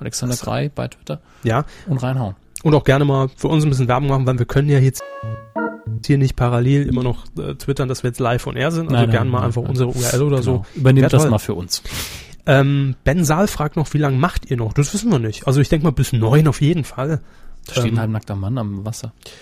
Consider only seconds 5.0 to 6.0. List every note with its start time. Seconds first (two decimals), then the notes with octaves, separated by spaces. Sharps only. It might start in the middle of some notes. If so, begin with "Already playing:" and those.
Already playing: C#5
5.23 A2
5.56 A3 D#4 A#4
5.86 A2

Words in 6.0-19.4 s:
hier nicht parallel immer noch äh, twittern, dass wir jetzt live on air sind. Also Nein, nein, gerne mal nein, einfach unsere URL oder so. Genau. Übernehmt Wär das mal für uns. Ähm, ben Saal fragt noch, wie lange macht ihr noch? Das wissen wir nicht. Also ich denke mal bis neun auf jeden Fall. Da steht Ähm, ein halbnackter Mann am Wasser.